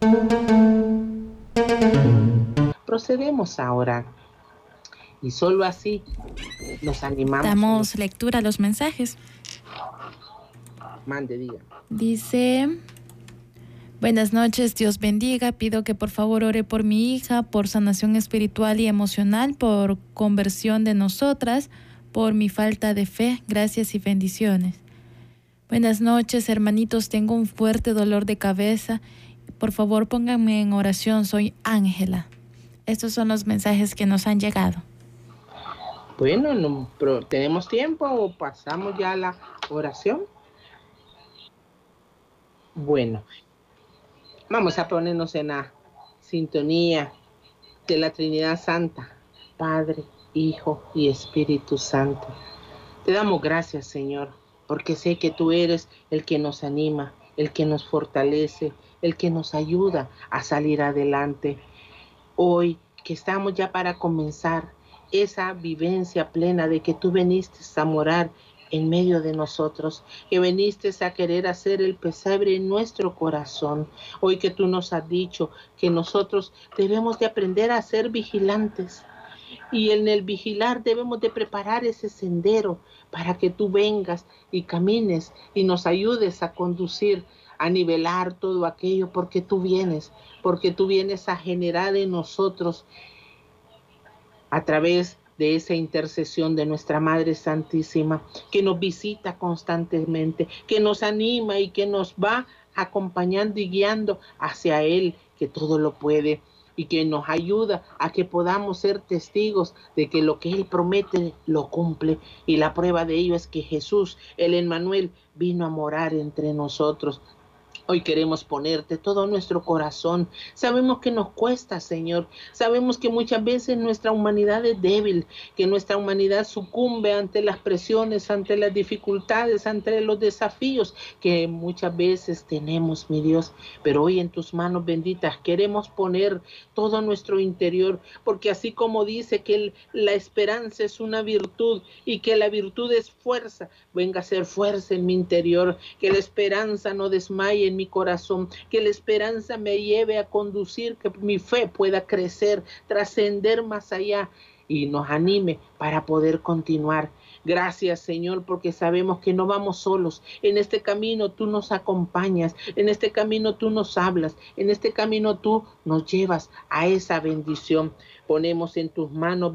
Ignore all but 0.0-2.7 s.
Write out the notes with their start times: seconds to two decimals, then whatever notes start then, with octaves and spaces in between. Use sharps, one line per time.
0.02 A3
0.12 A#3
0.30 A#3
0.48 A3
1.56 A#3
1.69 A#3
1.81 A3
1.94 C#3
2.05 A#2
2.15 A2
2.26 A#2
2.57 D3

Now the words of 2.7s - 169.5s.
procedemos a orar. Y solo así nos animamos. Damos lectura a los mensajes. Mande, diga. Dice, buenas noches, Dios bendiga. Pido que por favor ore por mi hija, por sanación espiritual y emocional, por conversión de nosotras, por mi falta de fe. Gracias y bendiciones. Buenas noches, hermanitos. Tengo un fuerte dolor de cabeza. Por favor, pónganme en oración. Soy Ángela. Estos son los mensajes que nos han llegado. Bueno, no, pero ¿tenemos tiempo o pasamos ya a la oración? Bueno, vamos a ponernos en la sintonía de la Trinidad Santa, Padre, Hijo y Espíritu Santo. Te damos gracias, Señor, porque sé que tú eres el que nos anima, el que nos fortalece, el que nos ayuda a salir adelante. Hoy que estamos ya para comenzar esa vivencia plena de que tú veniste a morar en medio de nosotros, que veniste a querer hacer el pesebre en nuestro corazón. Hoy que tú nos has dicho que nosotros debemos de aprender a ser vigilantes, y en el vigilar debemos de preparar ese sendero para que tú vengas y camines y nos ayudes a conducir, a nivelar todo aquello, porque tú vienes, porque tú vienes a generar en nosotros a través de esa intercesión de nuestra Madre Santísima, que nos visita constantemente, que nos anima y que nos va acompañando y guiando hacia Él, que todo lo puede y que nos ayuda a que podamos ser testigos de que lo que Él promete lo cumple. Y la prueba de ello es que Jesús, el Emmanuel, vino a morar entre nosotros. Hoy queremos ponerte todo nuestro corazón. Sabemos que nos cuesta, Señor. Sabemos que muchas veces nuestra humanidad es débil, que nuestra humanidad sucumbe ante las presiones, ante las dificultades, ante los desafíos que muchas veces tenemos, mi Dios. Pero hoy en tus manos benditas queremos poner todo nuestro interior, porque así como dice que la esperanza es una virtud y que la virtud es fuerza, venga a ser fuerza en mi interior, que la esperanza no desmaye mi corazón, que la esperanza me lleve a conducir, que mi fe pueda crecer, trascender más allá y nos anime para poder continuar. Gracias, Señor, porque sabemos que no vamos solos. En este camino tú nos acompañas, en este camino tú nos hablas, en este camino tú nos llevas a esa bendición. Ponemos en tus manos